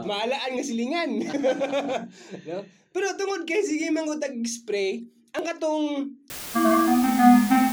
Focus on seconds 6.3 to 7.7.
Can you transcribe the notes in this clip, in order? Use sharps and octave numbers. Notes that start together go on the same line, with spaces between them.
A#3 E4
A3
A#3
A#3 B3
A3 C4
G#3 B3
A#3
A3 C4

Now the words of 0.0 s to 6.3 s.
maalaan nga silingan no pero tungod kay sige mangutag spray ang katong